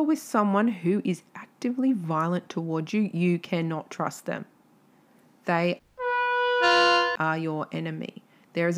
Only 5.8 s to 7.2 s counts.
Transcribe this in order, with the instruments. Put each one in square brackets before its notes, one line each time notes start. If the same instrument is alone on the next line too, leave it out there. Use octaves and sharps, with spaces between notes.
[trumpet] B4
[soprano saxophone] F4